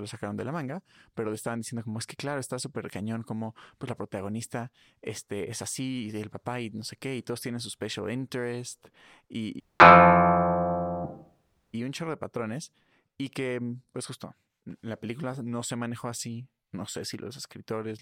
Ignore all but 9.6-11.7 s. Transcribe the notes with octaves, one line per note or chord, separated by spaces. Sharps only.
F2 E3 F3